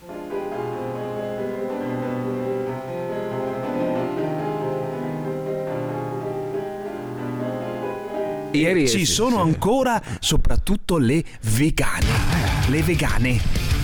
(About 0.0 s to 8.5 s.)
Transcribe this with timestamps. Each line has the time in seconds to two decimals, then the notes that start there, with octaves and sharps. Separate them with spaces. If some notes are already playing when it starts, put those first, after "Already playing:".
Already playing: F3
0.09 G#3 D4 F4
0.30 G#3 G4 B4
0.51 B2 F4 G#4
0.73 B2 C4
0.95 G#3 C4
1.16 G#3 C4
1.38 G3 B3
1.54 C4
1.59 G3
1.69 B3 D4
1.80 B2
1.86 C4
2.02 B2 B3
2.24 G3
2.34 C4
2.45 G3
2.67 C3
2.88 F3
3.09 G#3
3.31 C3 C4
3.47 C4
3.52 C3
3.63 B3 D4
3.74 F3
3.80 C4 D#4
3.95 C3 D4 F4
4.17 D#3 D#4 G4
4.38 G#3 F4 G#4
4.60 C3 C4
4.81 C3
4.92 B3
5.03 D#3
5.24 G3 C4
5.46 G3 C4 D#4
5.67 B2 D4 F4
5.89 B2 F4 G#4
6.10 G3
6.21 D#4 G4
6.32 G3
6.53 G#3 D#4 G4
6.74 G#3
6.80 G4
6.86 D4 F4
6.96 B2
7.17 B2 B3 D4
7.39 G#3 C4 D#4
7.61 G#3 D4 F4
7.75 G#4
7.82 G#3 G4 B4
8.04 G#3 G#4
8.14 D#4 G4
8.25 D3